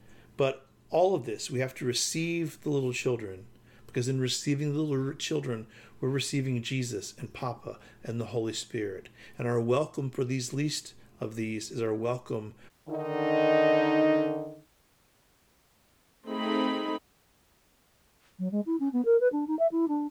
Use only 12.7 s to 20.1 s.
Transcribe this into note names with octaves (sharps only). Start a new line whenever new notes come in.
D3 D#3 D#4
A3 C4 D#4 G#4 B5
F#3
G#3
E4
C#4
B3
A#4
B4
D4
D#4
E5
E4
D4